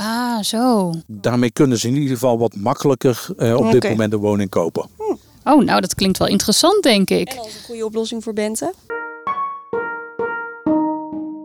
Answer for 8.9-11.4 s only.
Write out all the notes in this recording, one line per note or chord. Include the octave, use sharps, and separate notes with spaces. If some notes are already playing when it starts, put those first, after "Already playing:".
Already playing: A#4
C#6
A#4
A#4
D#4
D#4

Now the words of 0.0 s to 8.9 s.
Ah, zo. Daarmee kunnen ze in ieder geval wat makkelijker eh, op dit moment een woning kopen. Oh, nou, dat klinkt wel interessant, denk ik. En dat is een goede oplossing voor Bente.